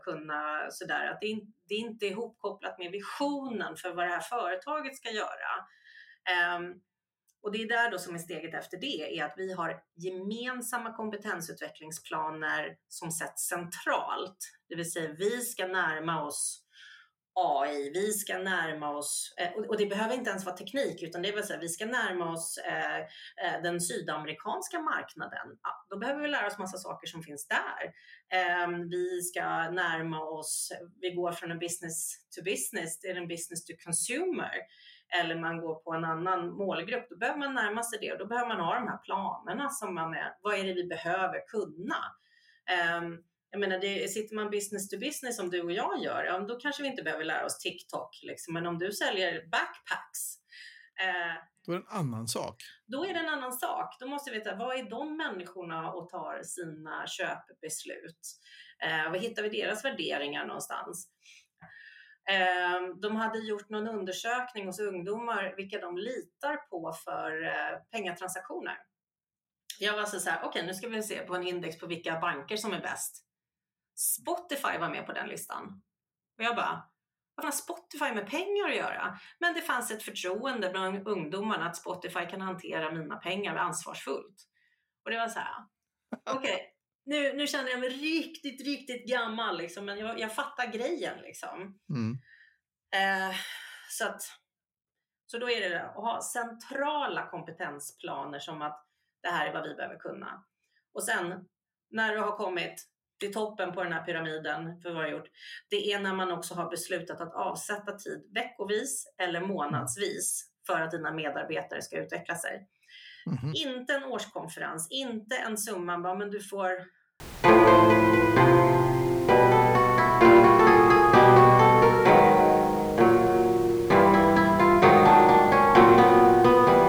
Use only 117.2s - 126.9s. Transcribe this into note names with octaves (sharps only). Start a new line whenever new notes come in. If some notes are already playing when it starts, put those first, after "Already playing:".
A2 F3 B4
C5
B4
B4
C3 F3 C5
B2 G3 B4
A4
F#4
E4
A#2 G3 F4
F#4
A4
G#4
G#4
B2 G3 G4
F#4
A4
A#4
G#2 D#3 F#3 B4
A#2 F#3
G2 E3 G3 F4
E4
E4
F4
G#2 D#3 F#3 D#4
D4
D4
C#4
A#2 F#3 C4
B3
B3
E3 G3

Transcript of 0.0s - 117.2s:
kunna? Så där, att det, är, det är inte ihopkopplat med visionen för vad det här företaget ska göra. Um, och det är där då som är steget efter det, är att vi har gemensamma kompetensutvecklingsplaner som sätts centralt. Det vill säga vi ska närma oss AI, vi ska närma oss, eh, och det behöver inte ens vara teknik, utan det är väl så här, vi ska närma oss eh, eh, den sydamerikanska marknaden. Ja, då behöver vi lära oss massa saker som finns där. Ehm, vi ska närma oss, vi går från en business to business till en business to consumer, eller man går på en annan målgrupp, då behöver man närma sig det och då behöver man ha de här planerna som man är, vad är det vi behöver kunna? Ehm, jag menar, det, sitter man business to business som du och jag gör, ja, då kanske vi inte behöver lära oss TikTok. Liksom. Men om du säljer backpacks. Eh, då är det en annan sak. Då är det en annan sak. Då måste vi veta, vad är de människorna och tar sina köpbeslut? Eh, vad hittar vi deras värderingar någonstans? Eh, de hade gjort någon undersökning hos ungdomar vilka de litar på för eh, pengatransaktioner. Jag var så här, okej okay, nu ska vi se på en index på vilka banker som är bäst. Spotify var med på den listan. Och jag bara, vad har Spotify med pengar att göra? Men det fanns ett förtroende bland ungdomarna att Spotify kan hantera mina pengar ansvarsfullt. Och det var så här, okej, okay, nu, nu känner jag mig riktigt, riktigt gammal, liksom, men jag, jag fattar grejen. Liksom. Mm. Eh, så, att, så då är det att ha centrala kompetensplaner som att det här är vad vi behöver kunna. Och sen när du har kommit till toppen på den här pyramiden för vad jag gjort, det är när man också har beslutat att avsätta tid veckovis eller månadsvis för att dina medarbetare ska utveckla sig. Mm. Inte en årskonferens, inte en summa, bara, men du får,